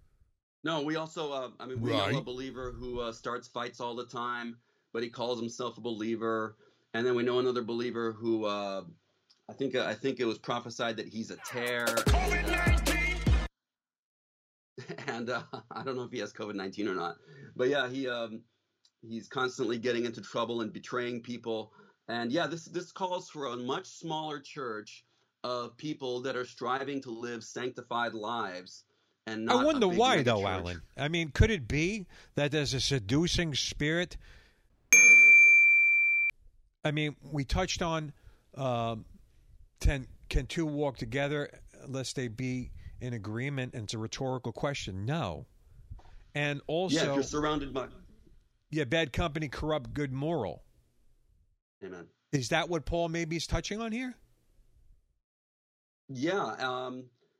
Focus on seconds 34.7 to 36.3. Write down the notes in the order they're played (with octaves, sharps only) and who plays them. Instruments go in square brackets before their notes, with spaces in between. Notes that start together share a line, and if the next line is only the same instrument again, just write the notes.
[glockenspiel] D7